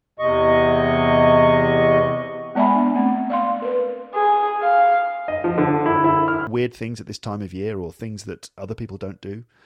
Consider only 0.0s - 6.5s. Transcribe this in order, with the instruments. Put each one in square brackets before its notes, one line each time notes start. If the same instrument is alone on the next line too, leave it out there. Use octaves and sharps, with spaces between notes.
[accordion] E2 C3 D#5 C#6
[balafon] G#3 B3 D5 E5 G#5 B5
D4
A3 C4
D5 F5 C6
A#4 B4
[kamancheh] G#4
F5
[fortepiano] D#5
F3
D3
E4
E4
F6